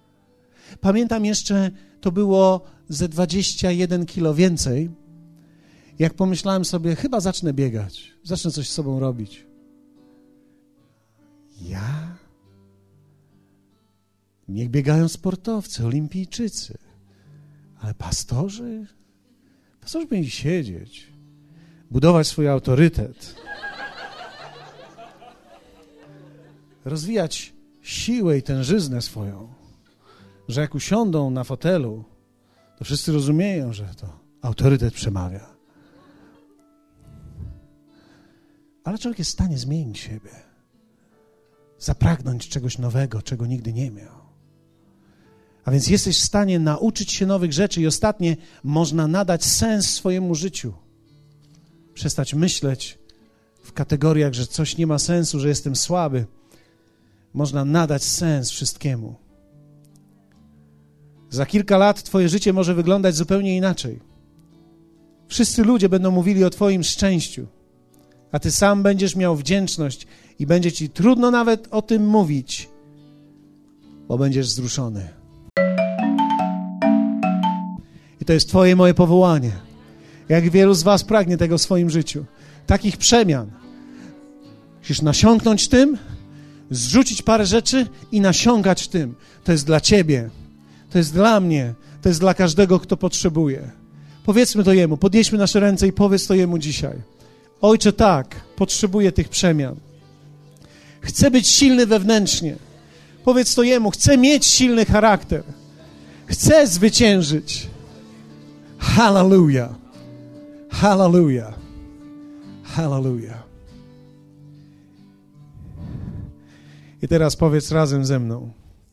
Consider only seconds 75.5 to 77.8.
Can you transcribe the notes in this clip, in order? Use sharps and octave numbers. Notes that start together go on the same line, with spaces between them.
F#3 C#5
E5
A3 C#4 F#5
A5
A5
F#3 F#5
A3 C#4 E5
F#3 F#5
A5